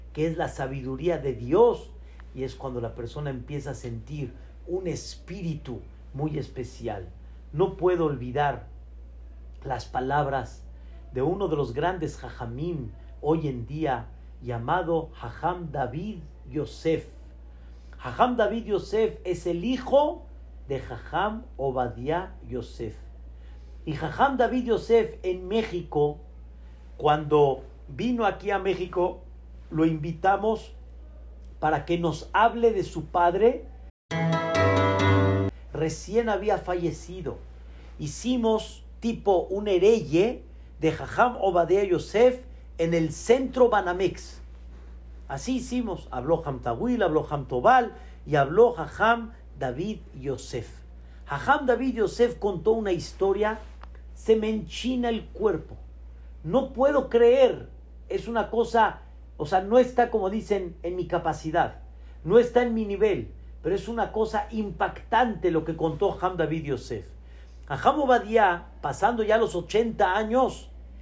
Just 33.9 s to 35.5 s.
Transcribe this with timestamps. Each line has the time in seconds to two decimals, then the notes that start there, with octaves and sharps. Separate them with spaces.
34.11 E3
34.32 E4
34.54 G2 E4
34.76 D4
34.99 G2 D4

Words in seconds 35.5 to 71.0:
recién había fallecido. Hicimos tipo un hereye de Jajam Obadiah Yosef en el centro Banamex. Así hicimos. Habló Ham Tawil, habló Ham Tobal y habló Jajam David Yosef. Jajam David Yosef contó una historia, se me enchina el cuerpo. No puedo creer, es una cosa, o sea, no está como dicen en mi capacidad, no está en mi nivel, pero es una cosa impactante lo que contó Jajam David Yosef. Jajam Obadiah, pasando ya los 80 años,